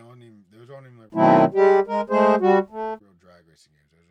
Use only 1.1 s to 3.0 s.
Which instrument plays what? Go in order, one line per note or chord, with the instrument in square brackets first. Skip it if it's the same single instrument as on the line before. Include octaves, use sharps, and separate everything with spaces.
[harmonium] B2 D#3 F#3 A3 C4 E4
G3 G#3 G4
G#3 A#4
G#3 A3 G#4 C5
G3 F#4
A3